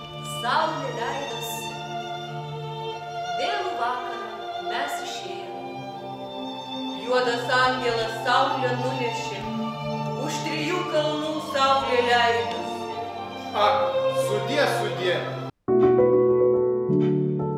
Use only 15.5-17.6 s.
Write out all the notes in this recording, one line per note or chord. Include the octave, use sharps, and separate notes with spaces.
B2 A3 E4 F#4
F#4
B4
F#4
A4
B4
A4
D3 F#3 A3 D4
A4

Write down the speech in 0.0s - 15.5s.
saulė leidosi. Vėlų vakarą mes išėjome. Juodas angelas saulė nunešė. Už trijų kalnų saulė leidosi. Ak, sudė, sudė,